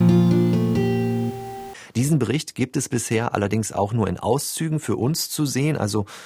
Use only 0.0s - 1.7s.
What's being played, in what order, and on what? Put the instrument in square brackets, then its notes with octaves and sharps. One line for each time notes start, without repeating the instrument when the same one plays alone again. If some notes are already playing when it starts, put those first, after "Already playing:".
Already playing: [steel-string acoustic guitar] A#2 F3
F4
D4
A3
G4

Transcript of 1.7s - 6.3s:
Diesen Bericht gibt es bisher allerdings auch nur in Auszügen für uns zu sehen, also